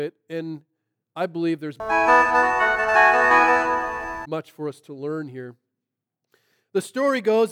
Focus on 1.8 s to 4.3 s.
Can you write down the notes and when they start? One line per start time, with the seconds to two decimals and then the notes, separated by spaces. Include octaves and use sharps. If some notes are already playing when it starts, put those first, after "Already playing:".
Already playing: A3
1.89 E4 G#5
2.07 B3 A5
2.25 B3
2.34 A5
2.42 F#4
2.59 A3 F#5
2.78 A3 A5
2.88 A5
2.95 F#4 G#5
3.13 B3 A5
3.30 E4 G#5
3.47 B3 A5
3.65 A3
3.82 A3
4.00 E4